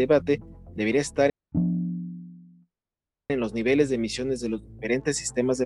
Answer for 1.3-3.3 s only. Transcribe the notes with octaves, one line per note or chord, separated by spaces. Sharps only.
F3 B3 D4